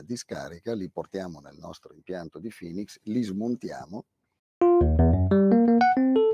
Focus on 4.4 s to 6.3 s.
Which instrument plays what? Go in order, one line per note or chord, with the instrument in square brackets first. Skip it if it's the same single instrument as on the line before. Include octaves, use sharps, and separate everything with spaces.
[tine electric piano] F4
D#2
E2
F#2
G3
A#3
A#3
F#5
C4
A4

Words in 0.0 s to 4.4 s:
discarica, li portiamo nel nostro impianto di Phoenix, li smontiamo,